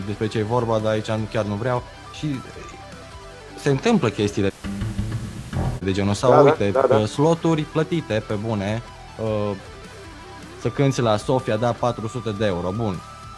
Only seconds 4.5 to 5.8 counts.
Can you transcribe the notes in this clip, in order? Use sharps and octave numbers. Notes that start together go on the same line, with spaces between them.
G2
A2
A2
B1
F3
B1
E1
B2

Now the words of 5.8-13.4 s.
de genul sau da, da uite, da, da, da. sloturi plătite pe bune, uh, să cânti la Sofia, da 400 de euro, bun.